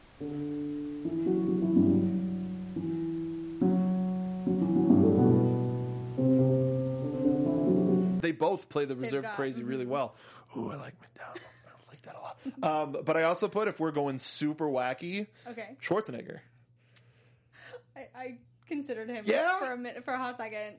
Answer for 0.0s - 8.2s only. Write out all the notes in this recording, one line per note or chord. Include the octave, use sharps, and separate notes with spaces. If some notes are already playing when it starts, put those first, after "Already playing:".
D3 D4
E3 E4
F#3 F#4
F#3 F#4
E3 E4
G2 G3
F#3
E3
F#3
F#3
E3
F#3
G2 G3
A2 A3
B2 B3
C3 C4
C3 C4
D3 D4
C4
D3 D4
E3 E4
E4
F#3 F#4
G4
F#3 F#4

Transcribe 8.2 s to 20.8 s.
They both play the reserve got- crazy really mhm. well. Ooh, I like McDowell. I like that a lot. Um, but I also put if we're going super wacky, Okay. Schwarzenegger. I, I considered him Yeah? for a minute, for a hot second.